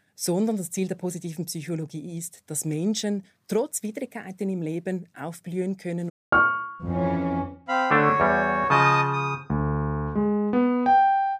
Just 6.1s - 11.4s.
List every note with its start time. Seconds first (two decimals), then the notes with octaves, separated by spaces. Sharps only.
6.32 C#6 F6
6.85 F2 E3 C#4
7.68 C4 F5 B5
7.91 D3 A3 D4 F#4 C#5
8.20 E2 G3
8.70 C#3 F3 D#5 A5 D#6
9.13 D#6
9.50 D2
10.15 G#3
10.53 B3
10.86 G5